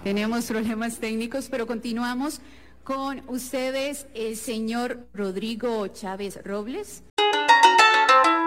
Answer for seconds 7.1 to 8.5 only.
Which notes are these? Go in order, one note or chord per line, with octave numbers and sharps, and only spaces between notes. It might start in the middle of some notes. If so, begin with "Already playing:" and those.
G#4
D4
C#4 A#5
F#4 A#5
A4 A5
C#4
C4
E4